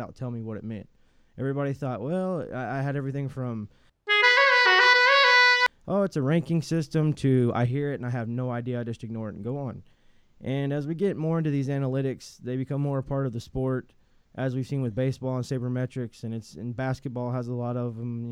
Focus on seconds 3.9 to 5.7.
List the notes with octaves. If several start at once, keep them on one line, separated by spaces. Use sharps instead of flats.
G#4
B4
C#5
B4
F#4
B4
B4
C#5
B4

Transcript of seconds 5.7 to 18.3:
oh, it's a ranking system to I hear it and I have no idea. I just ignore it and go on. And as we get more into these analytics, they become more a part of the sport, as we've seen with baseball and sabermetrics, and it's and basketball has a lot of them.